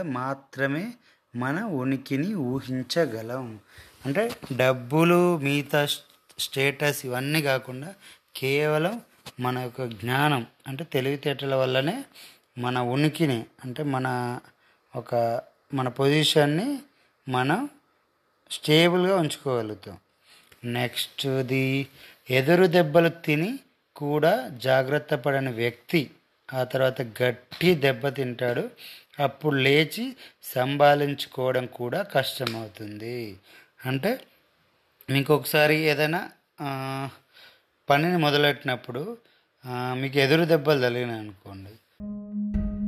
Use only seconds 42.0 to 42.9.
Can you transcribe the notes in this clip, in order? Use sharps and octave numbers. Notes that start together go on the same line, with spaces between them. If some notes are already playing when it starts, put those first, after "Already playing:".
Already playing: G#3
G#3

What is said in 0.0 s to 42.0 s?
మాత్రమే మన ఉనికిని ఊహించగలం. అంటే డబ్బులు మిగతా స్టేటస్ ఇవన్నీ కాకుండా కేవలం మన యొక్క జ్ఞానం అంటే తెలివితేటల వల్లనే మన ఉనికిని అంటే మన ఒక మన పొజిషన్ని మనం స్టేబుల్గా ఉంచుకోగలుగుతాం. నెక్స్ట్ది ఎదురు దెబ్బలు తిని కూడా జాగ్రత్త పడని వ్యక్తి ఆ తర్వాత గట్టి దెబ్బ తింటాడు అప్పుడు లేచి సంభాలించుకోవడం కూడా కష్టమవుతుంది. అంటే మీకు ఒకసారి ఏదైనా పనిని మొదలెట్టినప్పుడు మీకు ఎదురు దెబ్బలు తగిలినాయి అనుకోండి